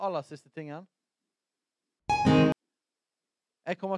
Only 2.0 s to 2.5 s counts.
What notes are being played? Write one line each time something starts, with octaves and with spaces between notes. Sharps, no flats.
G#5
D#3 G#3 C4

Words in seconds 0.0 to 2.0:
aller siste tingen